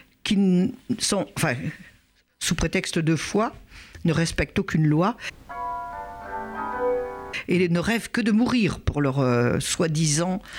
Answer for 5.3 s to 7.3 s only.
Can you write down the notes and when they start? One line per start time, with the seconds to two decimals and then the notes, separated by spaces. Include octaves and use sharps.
5.49 C#5 F5 B5
5.93 D4
6.21 A3 D4 G4
6.53 C#4 D#4 G5 B5
6.72 B3 C#4 B4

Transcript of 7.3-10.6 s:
et ne rêvent que de mourir pour leur euh, soi-disant